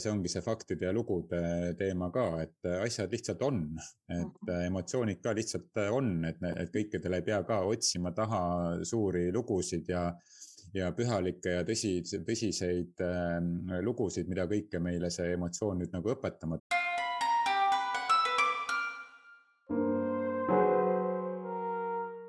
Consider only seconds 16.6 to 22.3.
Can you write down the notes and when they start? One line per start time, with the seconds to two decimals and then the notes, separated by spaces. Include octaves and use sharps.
16.71 F4
16.98 B5
17.21 A#5
17.46 G4
17.72 B4
17.94 F#5
18.10 E6
18.25 B4
18.38 D6
18.69 F6
19.69 G2 A#3 C5
20.48 F#3 G#4 B4
21.43 A#4